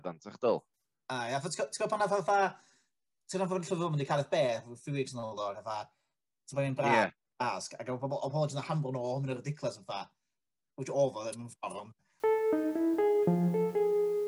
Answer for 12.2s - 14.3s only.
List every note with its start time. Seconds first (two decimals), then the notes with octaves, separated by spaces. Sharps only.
12.24 A4
12.53 D#4
12.75 E4
12.98 G#4
13.27 F3
13.54 A4
13.75 G#4